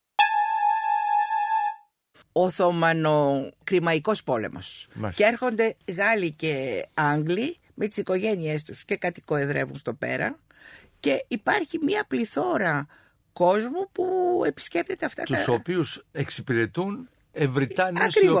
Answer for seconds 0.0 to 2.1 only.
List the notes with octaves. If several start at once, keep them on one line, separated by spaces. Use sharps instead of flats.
G#5 A5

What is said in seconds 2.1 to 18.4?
Οθωμανοκρημαϊκός πόλεμος. Μάλιστα. Και έρχονται Γάλλοι και Άγγλοι με τις οικογένειές τους και κατοικοεδρεύουν στο πέρα και υπάρχει μια πληθώρα κόσμου που επισκέπτεται αυτά Τους τα... οποίους εξυπηρετούν Ευρυτάνες οι Ακριβώς.